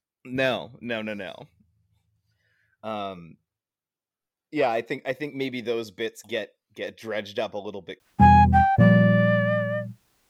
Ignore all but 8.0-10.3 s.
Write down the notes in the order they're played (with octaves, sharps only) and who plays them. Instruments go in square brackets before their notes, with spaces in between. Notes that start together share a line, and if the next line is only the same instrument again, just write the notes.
[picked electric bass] E2 B2 G3 [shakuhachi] G#5
[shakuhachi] G5
[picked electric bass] A#2 F3 G3 [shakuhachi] D5